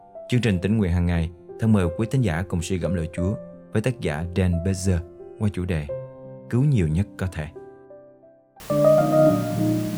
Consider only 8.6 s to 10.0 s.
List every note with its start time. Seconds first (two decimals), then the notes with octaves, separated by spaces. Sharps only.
8.70 D3 G#3 D4 D5
8.85 D#5
8.98 D3 F3 B3 D#4 F5
9.12 D#5
9.27 A#2 F#3 D4
9.55 A#2 F3 G#3 D#4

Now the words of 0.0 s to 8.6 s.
Chương trình tính nguyện hàng ngày thân mời quý tín giả cùng suy gẫm lời Chúa với tác giả Dan Bezer qua chủ đề Cứu nhiều nhất có thể